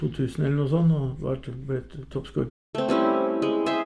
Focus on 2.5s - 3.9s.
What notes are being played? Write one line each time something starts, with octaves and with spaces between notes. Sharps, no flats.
A3 C4
G3 C4 C#4 E4
G#3
G#4 C5 E5